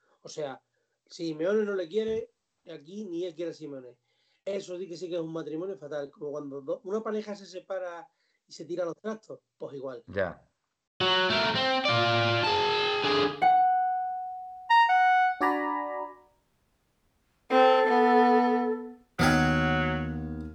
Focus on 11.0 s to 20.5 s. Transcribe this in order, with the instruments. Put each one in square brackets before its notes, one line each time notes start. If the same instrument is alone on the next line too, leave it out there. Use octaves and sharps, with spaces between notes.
[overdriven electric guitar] F#3
A3 A#4
C4
F4 D5
G#4 A5
D3 G#4
[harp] F#5
[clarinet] A#5
F#5
[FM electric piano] D4 F#4 D5 G#5 A#5 B5
[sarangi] C4 [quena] A4
[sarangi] B3
[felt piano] D#2 F6 G#6 [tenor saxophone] F#3 [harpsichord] B3 D#5 G5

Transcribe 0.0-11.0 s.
O sea, si Simeone no le quiere, aquí ni él quiere a Simeone. Eso sí que sí que es un matrimonio fatal. Como cuando una pareja se separa y se tira los trastos, pues igual. Ya.